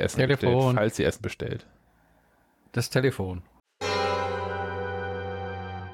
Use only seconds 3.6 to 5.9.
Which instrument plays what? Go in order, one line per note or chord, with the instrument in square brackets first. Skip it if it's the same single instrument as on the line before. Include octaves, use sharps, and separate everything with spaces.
[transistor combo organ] F#2 G5 [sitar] G3 C4 G#4 [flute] B4